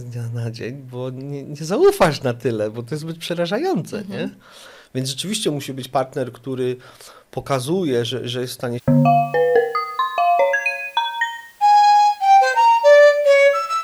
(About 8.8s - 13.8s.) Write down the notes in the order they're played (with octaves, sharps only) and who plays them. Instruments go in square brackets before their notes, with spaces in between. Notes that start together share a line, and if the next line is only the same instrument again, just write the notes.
[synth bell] D3
F5
B4
A#4
D#6
C6
F5
C#5
G#6
D#7
A#5
A#6
[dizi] G#5
G5
C5
A#5
D5
C#5
E6
E6